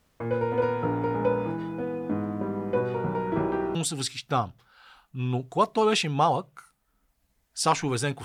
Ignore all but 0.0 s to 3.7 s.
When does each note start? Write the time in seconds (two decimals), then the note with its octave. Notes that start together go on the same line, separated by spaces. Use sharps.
0.20 A#2
0.31 B4
0.41 A#4
0.52 B3
0.58 B4
0.62 A#4
0.83 A#1 A#4
1.04 A#4
1.14 G#3
1.25 B4
1.46 E3
1.78 B3
2.09 G#2
2.41 G3
2.73 B2 B4
2.94 A#4
3.04 B1
3.15 A#4
3.32 E4
3.36 B1 G4
3.52 G4